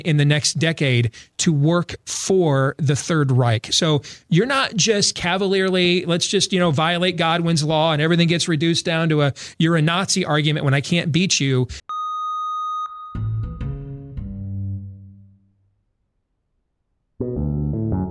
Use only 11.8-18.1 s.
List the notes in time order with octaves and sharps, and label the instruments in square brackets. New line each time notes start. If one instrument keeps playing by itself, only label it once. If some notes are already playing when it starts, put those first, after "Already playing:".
[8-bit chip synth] D#6
[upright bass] A1
E3
C#3
G2
[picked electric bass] B2
D2
A2
F#2